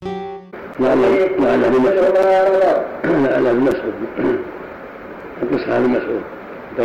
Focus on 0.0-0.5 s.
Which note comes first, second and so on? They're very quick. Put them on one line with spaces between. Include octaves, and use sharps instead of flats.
F#3 G4 F#4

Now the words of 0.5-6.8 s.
لعل لعل ابن مسعود مسعود لعل ابن مسعود نسخة ابن مسعود